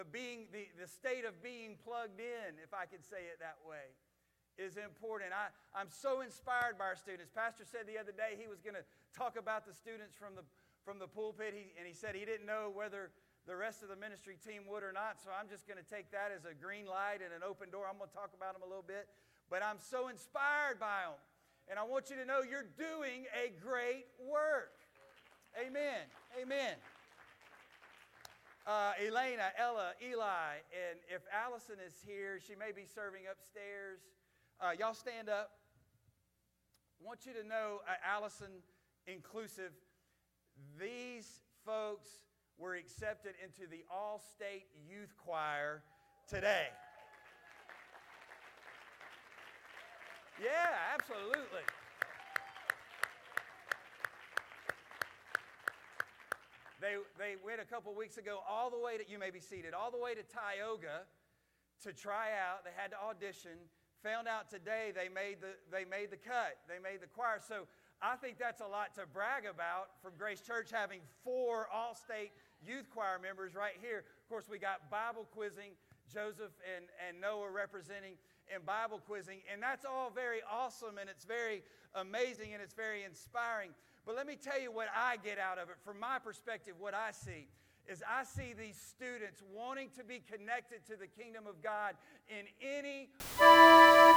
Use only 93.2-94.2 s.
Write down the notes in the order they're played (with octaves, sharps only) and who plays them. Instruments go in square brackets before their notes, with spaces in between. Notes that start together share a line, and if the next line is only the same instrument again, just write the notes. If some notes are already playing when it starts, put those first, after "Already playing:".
[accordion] E4 D5 [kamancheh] B5